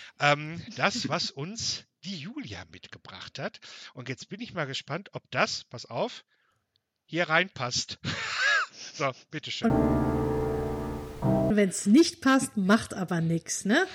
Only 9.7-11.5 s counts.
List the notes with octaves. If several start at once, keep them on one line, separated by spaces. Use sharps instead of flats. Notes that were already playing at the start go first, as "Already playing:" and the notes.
Already playing: D2 C3 D#3 A#3 D4
C2 C3 D#3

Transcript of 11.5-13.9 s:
Und wenn es nicht passt, macht aber nix, ne?